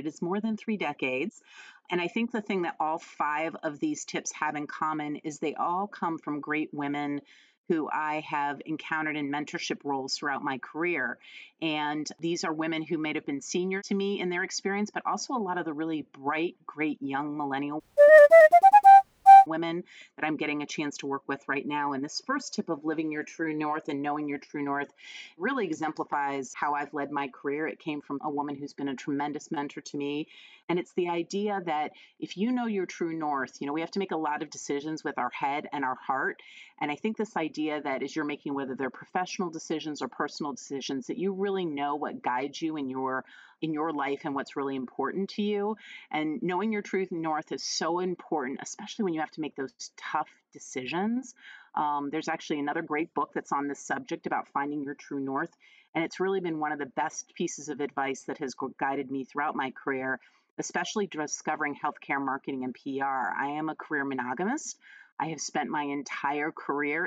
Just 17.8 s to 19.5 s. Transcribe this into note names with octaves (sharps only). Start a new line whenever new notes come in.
D5
D#5
D5
E5
D#5
F5
G5
G#5
G5
G5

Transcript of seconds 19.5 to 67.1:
women that I'm getting a chance to work with right now. And this first tip of living your true north and knowing your true north really exemplifies how I've led my career. It came from a woman who's been a tremendous mentor to me. And it's the idea that if you know your true north, you know, we have to make a lot of decisions with our head and our heart. And I think this idea that as you're making, whether they're professional decisions or personal decisions, that you really know what guides you in your in your life and what's really important to you. And knowing your truth north is so important, especially when you have to make those tough decisions. Um, there's actually another great book that's on this subject about finding your true north. And it's really been one of the best pieces of advice that has guided me throughout my career, especially discovering healthcare marketing and PR. I am a career monogamist. I have spent my entire career